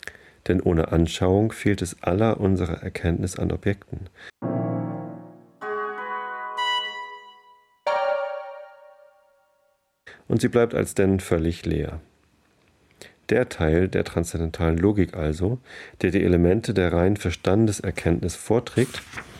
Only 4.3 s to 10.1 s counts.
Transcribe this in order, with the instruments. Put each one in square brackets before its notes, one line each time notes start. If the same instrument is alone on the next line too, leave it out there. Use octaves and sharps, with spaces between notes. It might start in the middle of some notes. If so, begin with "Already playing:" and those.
[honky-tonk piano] A#2 D#3 F3 C#4 E4
[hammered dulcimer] G#3 F#4 G#4
B4
[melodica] B5
[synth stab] C#5 D5 G5 A#5 C#6 F6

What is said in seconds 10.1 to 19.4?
und sie bleibt als denn völlig leer. Der Teil der transzendentalen Logik also, der die Elemente der reinen Verstandeserkenntnis vorträgt